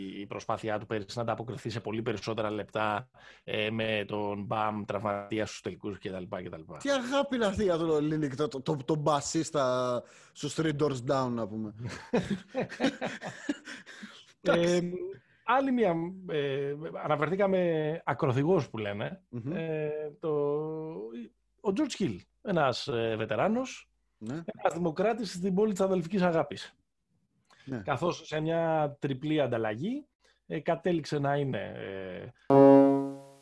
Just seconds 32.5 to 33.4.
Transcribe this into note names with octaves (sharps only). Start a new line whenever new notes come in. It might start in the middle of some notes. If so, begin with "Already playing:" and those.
Already playing: C#3